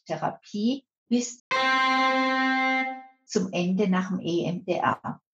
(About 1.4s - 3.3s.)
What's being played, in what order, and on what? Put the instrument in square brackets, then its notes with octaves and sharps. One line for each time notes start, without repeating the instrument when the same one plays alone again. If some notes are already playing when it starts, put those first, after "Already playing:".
[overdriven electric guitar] C4 C5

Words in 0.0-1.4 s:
Therapie bis